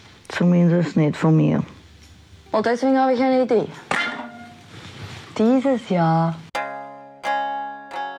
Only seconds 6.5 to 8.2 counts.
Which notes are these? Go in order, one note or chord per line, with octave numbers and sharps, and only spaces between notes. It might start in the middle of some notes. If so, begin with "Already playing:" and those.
C#3 G#3
C#3 G#3 C#4
C#3 F#3 C#4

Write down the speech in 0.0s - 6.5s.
Zumindest nicht von mir. Und deswegen habe ich eine Idee. Dieses Jahr